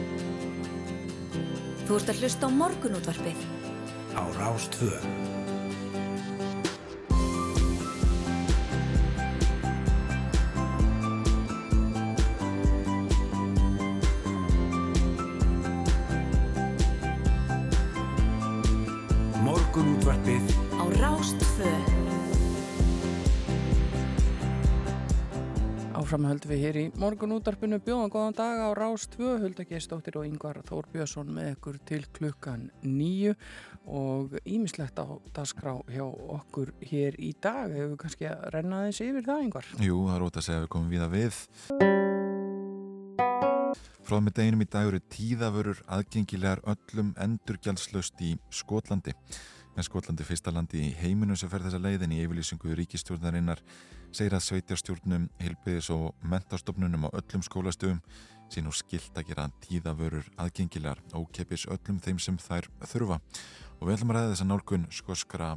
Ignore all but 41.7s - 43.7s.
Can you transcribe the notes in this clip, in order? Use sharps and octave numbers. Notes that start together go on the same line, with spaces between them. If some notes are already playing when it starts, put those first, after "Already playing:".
Already playing: C#4
G3
B3
C#4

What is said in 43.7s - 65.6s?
Frá með deginum í dag eru tíðavörur aðgengilegar öllum endurgjaldslaust í Skotlandi með Skotlandi fyrsta landi í heiminu sem fer þessa leiðin í yfirlýsingu ríkistjórnarinnar segir að sveitjarstjórnum, heilbiðis og mentarstofnunum á öllum skólastöfum sín og skilt að gera tíðavörur aðgengilegar ókeppis öllum þeim sem þær þurfa. Og við ætlum að ræða þess að nálgun skoskara